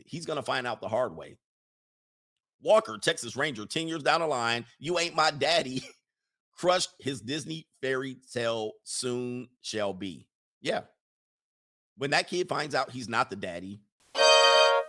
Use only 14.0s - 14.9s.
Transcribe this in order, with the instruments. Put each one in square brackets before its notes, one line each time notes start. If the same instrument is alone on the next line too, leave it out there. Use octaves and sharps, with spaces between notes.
[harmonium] A#4 C#5 F5 [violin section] D#5 G6